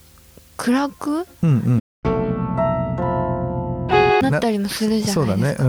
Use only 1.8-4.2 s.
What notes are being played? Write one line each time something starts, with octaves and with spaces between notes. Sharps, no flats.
F1 B1 A#2 A3
E5 A#5
F3 B5
F#4 G#4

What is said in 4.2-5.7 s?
なったりもするじゃないですか、ね。